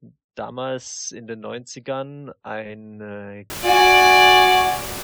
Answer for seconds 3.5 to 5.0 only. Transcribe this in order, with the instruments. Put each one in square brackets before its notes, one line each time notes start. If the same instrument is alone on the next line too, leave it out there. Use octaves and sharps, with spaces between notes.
[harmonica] F#4 [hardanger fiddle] D5 G#5